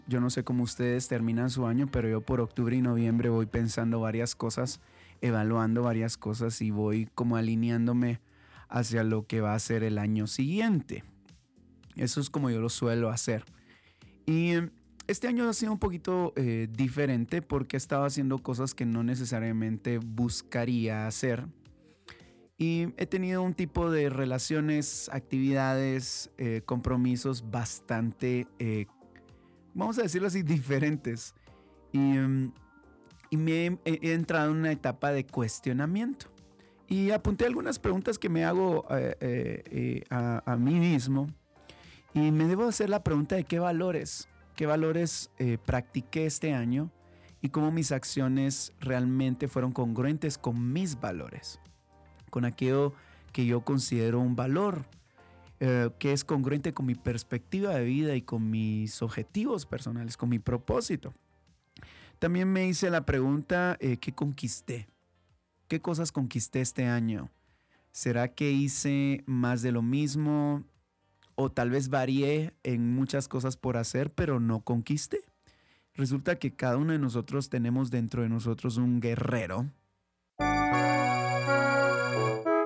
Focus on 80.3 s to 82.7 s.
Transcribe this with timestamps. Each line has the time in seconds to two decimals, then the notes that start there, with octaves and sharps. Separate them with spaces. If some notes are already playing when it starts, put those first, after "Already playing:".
80.40 G#1 D4 F#5 D6
80.72 B2 C#5 D7
81.47 C#4 F6
82.16 A2
82.46 E4 G#4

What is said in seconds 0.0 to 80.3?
Yo no sé cómo ustedes terminan su año, pero yo por octubre y noviembre voy pensando varias cosas evaluando varias cosas y voy como alineándome hacia lo que va a ser el año siguiente. Eso es como yo lo suelo hacer. Y este año ha sido un poquito eh, diferente porque he estado haciendo cosas que no necesariamente buscaría hacer. Y he tenido un tipo de relaciones, actividades, eh, compromisos bastante, eh, vamos a decirlo así, diferentes. Y mm, y me he, entrado en una etapa de cuestionamiento. Y apunté algunas preguntas que me hago eh, eh, eh, a, mí mismo. Y me debo hacer la pregunta de qué valores, qué valores practiqué este año y cómo mis acciones realmente fueron congruentes con mis valores, con aquello que yo considero un valor, que es congruente con mi perspectiva de vida y con mis objetivos personales, con mi propósito. También me hice la pregunta, eh, ¿qué conquisté? ¿Qué cosas conquisté este año? ¿Será que hice más de lo mismo? ¿O tal vez varié en muchas cosas por hacer, pero no conquisté? Resulta que cada uno de nosotros tenemos dentro de nosotros un guerrero